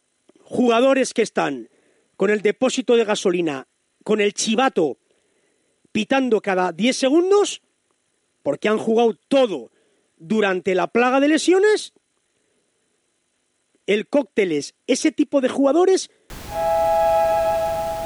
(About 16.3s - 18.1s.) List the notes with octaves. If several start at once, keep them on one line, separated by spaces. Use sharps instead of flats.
E5 G#5